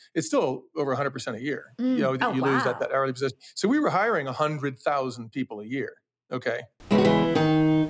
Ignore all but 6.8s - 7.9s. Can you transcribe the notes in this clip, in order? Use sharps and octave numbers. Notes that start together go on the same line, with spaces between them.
E2 C#3 G#3 E4
F#4
E3 E4
D#3 D#4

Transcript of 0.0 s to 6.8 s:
It's still over 100 percent a year. Mm. You know, oh, you wow. lose that that hourly position. So we were hiring hundred thousand people a year. Okay,